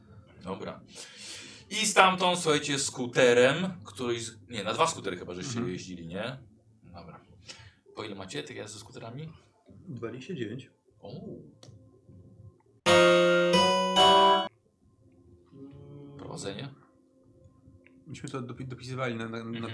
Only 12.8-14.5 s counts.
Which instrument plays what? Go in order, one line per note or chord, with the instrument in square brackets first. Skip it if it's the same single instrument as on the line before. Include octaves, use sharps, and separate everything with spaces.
[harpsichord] F3 D#4 C#6 [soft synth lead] F6
[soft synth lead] F#3 [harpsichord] B4
[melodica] G3 E4 [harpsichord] F#5 C#6